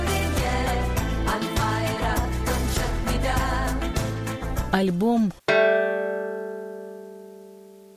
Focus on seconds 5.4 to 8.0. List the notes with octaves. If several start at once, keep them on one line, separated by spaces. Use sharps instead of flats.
G3 A3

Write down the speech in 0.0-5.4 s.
Альбом